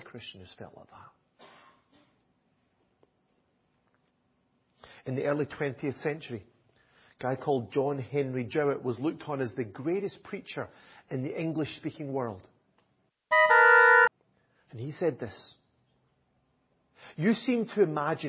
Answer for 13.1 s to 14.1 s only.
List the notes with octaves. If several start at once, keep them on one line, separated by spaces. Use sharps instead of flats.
D#5 B5
A#4 B4 A5 A#5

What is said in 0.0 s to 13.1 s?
Christian who's felt like that. In the early 20th century, a guy called John Henry Jowett was looked on as the greatest preacher in the English speaking world.